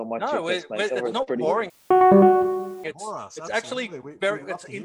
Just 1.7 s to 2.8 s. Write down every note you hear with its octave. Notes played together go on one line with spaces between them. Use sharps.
F#4
F#4
G3
F#4